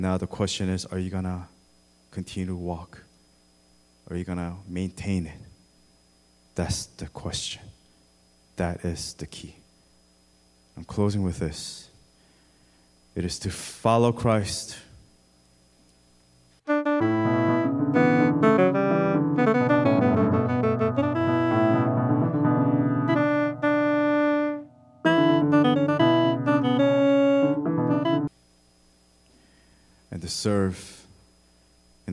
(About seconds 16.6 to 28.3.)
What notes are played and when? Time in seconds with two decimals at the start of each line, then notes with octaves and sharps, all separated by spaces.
16.69 D4
16.85 D4
17.00 A2 E4
17.25 B2
17.48 B2
17.64 C#3
17.79 D3
17.95 E3 B3
18.20 D3
18.43 C#3 A3
18.58 F#3
18.74 G3
18.90 E3
19.14 D3
19.37 C#3 B3
19.46 A3
19.54 B3
19.60 B2
19.69 D4
19.85 A2 C#4
19.96 G2
20.01 B3
20.08 F#2
20.16 G2 A3
20.32 B2 A3
20.48 B3
20.63 A3
20.80 A3
20.97 C#4
21.02 D4
21.15 E4
21.27 B2
21.51 A2
21.70 C#3
21.73 B2
21.86 A2
21.97 B2
22.09 D3
22.22 E3 D4
22.34 D3
22.44 B2
22.57 C#3
23.09 E4
23.16 D4
23.63 D4
25.05 E3 E4
25.17 D3
25.29 D3
25.41 D3
25.52 D4
25.64 B3
25.76 C#4
25.88 D4
25.99 B2 E4
26.23 C#3
26.47 C#3 D4
26.63 B3
26.79 C#4
27.42 D3
27.54 D3
27.66 E3
27.77 B2
27.89 C#3 D4
28.05 E4
28.12 D3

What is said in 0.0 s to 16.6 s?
now the question is are you going to continue to walk? Are you going to maintain it? That's the question. That is the key. I'm closing with this it is to follow Christ